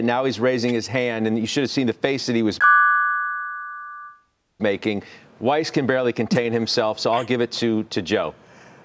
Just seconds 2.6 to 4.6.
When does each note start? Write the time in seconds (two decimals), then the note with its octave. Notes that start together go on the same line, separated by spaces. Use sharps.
2.61 D6 F#6 G#6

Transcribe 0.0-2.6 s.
Now he's raising his hand, and you should have seen the face that he was